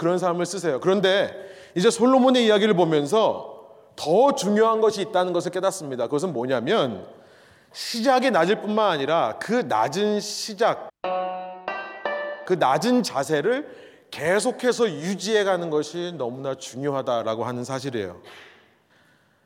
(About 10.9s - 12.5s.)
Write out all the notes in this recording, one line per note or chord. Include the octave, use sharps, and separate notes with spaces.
F#3
G4
D5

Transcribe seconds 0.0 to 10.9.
그런 사람을 쓰세요. 그런데 이제 솔로몬의 이야기를 보면서 더 중요한 것이 있다는 것을 깨닫습니다. 그것은 뭐냐면 시작이 낮을 뿐만 아니라 그 낮은 시작,